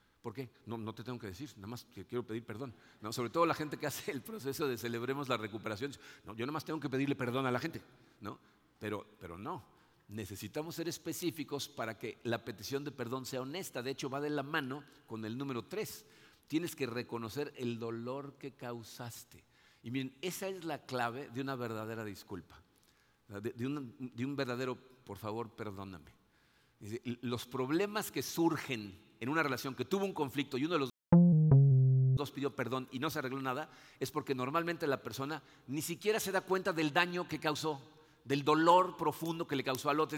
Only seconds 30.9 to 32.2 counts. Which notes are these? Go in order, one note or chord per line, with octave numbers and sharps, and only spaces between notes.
F3
D#3
C#3
C3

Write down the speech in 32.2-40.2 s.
dos pidió perdón y no se arregló nada, es porque normalmente la persona ni siquiera se da cuenta del daño que causó, del dolor profundo que le causó al otro.